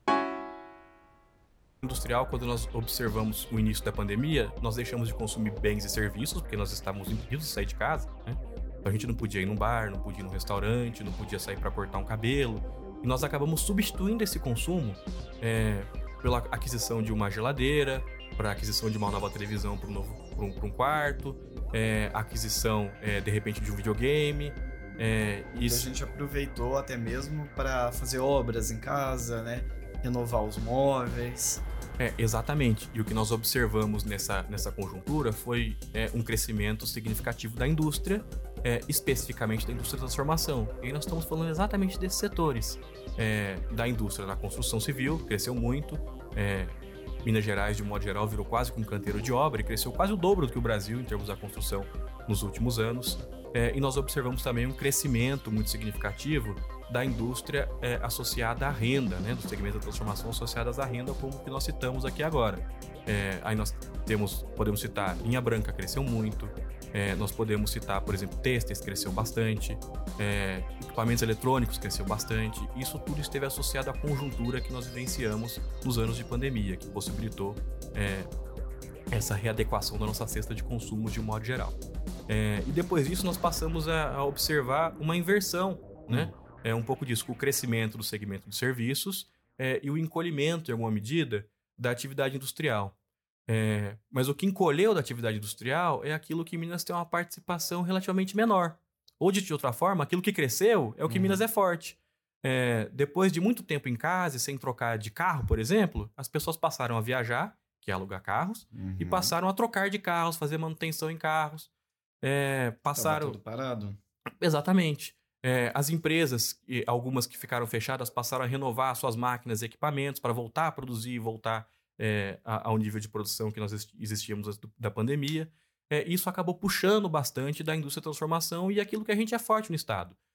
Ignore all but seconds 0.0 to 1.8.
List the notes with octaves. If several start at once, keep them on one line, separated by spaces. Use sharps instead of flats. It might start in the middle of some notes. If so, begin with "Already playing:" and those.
C#4 E4 F#4 G#5 C#6